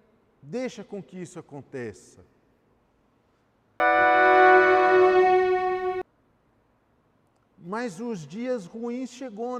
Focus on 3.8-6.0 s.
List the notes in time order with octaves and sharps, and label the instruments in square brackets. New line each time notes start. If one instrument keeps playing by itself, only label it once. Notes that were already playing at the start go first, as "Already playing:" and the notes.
Already playing: [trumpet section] E4 B4 D5 F#5
[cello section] F#4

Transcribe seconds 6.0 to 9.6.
Mas os dias ruins chegou